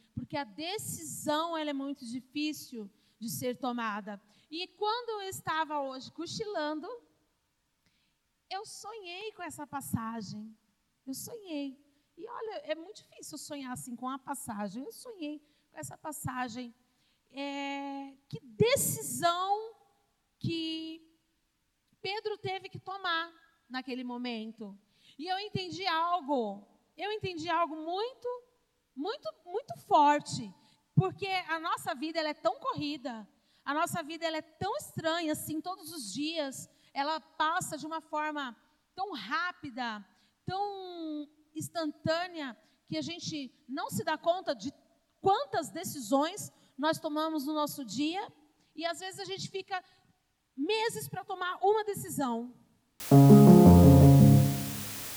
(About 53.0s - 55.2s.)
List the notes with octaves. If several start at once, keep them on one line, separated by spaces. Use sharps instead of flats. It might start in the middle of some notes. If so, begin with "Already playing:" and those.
C#3
G#3
F3
F2
C#3
C#3
G#2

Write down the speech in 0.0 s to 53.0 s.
porque a decisão ela é muito difícil de ser tomada. E quando eu estava hoje cochilando, eu sonhei com essa passagem. Eu sonhei. E olha, é muito difícil sonhar assim com a passagem. Eu sonhei com essa passagem. É, que decisão que Pedro teve que tomar naquele momento. E eu entendi algo, eu entendi algo muito, muito, muito forte, porque a nossa vida ela é tão corrida, a nossa vida ela é tão estranha assim todos os dias, ela passa de uma forma tão rápida, tão instantânea que a gente não se dá conta de quantas decisões nós tomamos no nosso dia e às vezes a gente fica meses para tomar uma decisão.